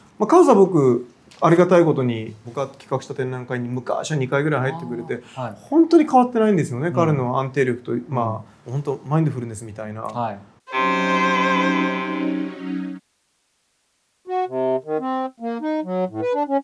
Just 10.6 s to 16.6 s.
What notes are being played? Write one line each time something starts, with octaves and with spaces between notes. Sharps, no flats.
C3 F#3 C#4 D#4 C5
F#4
C3
D#3
C4
A#3
D#4
F#3
A2
B4
D4
C#4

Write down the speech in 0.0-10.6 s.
まあ、カウズは僕 ありがたいことに僕が企画した展覧会に昔は2回ぐらい入ってくれてはい。本当に変わってないんですよね、ん。彼の安定力とまあ本当マインドフルネスみたいな、はい。